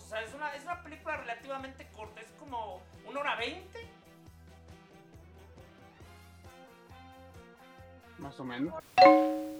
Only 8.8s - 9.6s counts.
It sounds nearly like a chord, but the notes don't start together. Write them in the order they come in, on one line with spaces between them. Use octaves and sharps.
F#5 C#5 D#4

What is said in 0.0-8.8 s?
o sea, es una, es una película relativamente corta, es como una hora veinte. Más o menos.